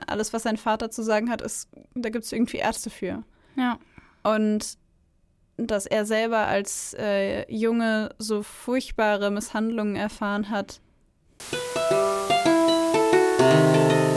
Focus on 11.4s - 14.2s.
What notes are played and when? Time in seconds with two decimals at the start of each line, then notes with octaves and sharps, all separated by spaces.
11.53 B4
11.76 E5
11.91 G3
12.30 F5
12.46 E4
12.68 B5
12.94 A4
13.13 F#4
13.39 C3
13.51 D#3
13.74 A4
13.90 D#5